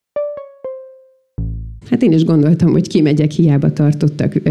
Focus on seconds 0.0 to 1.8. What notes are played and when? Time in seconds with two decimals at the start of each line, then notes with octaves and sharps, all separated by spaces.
0.16 D5
0.37 C#5
0.64 C5
1.38 A1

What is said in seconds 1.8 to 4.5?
Hát én is gondoltam, hogy kimegyek, hiába tartottak